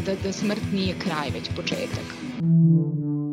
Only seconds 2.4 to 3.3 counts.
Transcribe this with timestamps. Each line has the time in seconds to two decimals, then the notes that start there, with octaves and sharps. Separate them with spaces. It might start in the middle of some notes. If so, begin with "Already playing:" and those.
Already playing: E3
2.62 D3
2.94 D3